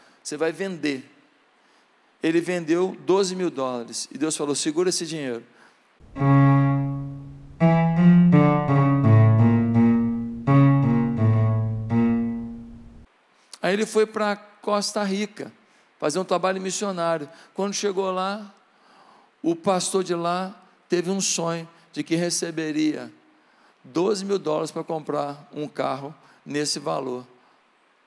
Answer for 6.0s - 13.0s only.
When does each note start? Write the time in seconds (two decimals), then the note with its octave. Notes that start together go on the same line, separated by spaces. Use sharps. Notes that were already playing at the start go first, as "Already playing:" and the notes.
6.18 C#3
7.61 E3
7.97 F3
8.33 D3
8.69 C#3
9.04 A2
9.39 A#2
9.75 A#2
10.47 C#3
10.83 A#2
11.18 A2
11.90 A#2